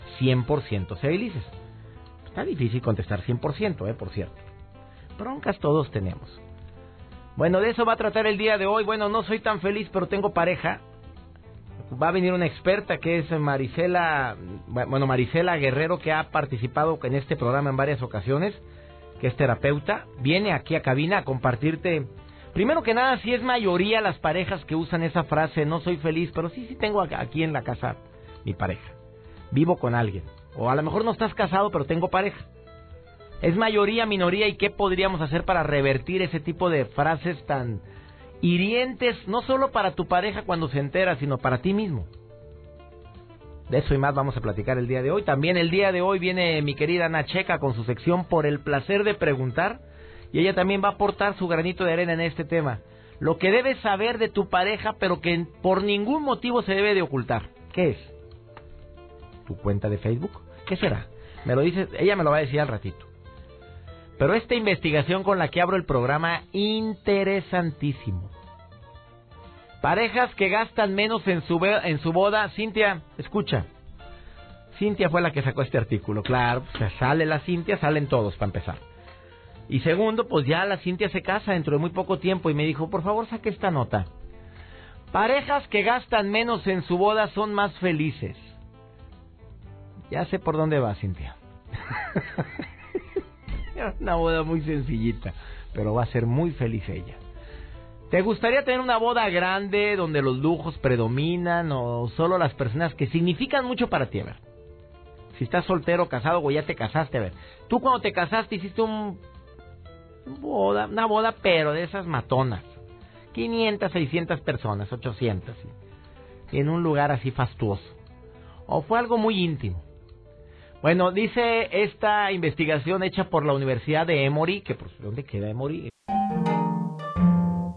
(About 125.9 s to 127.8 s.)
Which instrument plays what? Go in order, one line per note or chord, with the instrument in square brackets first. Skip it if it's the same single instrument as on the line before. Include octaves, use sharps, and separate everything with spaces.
[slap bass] G#3 [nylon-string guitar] G5
[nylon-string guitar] D#3 [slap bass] F3 A3
[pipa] D4 G#4 A#4
D5
[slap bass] E2 G2 G3 [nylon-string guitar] F3